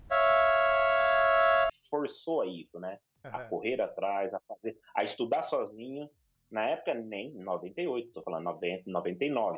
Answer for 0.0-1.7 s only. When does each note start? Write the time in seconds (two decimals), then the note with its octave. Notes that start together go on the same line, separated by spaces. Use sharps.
0.11 C#5 E5 F5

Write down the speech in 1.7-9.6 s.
forçou a isso, né? Uhum. A correr atrás, a fazer, a estudar sozinho. Na época, nem 98, tô falando 90, 99.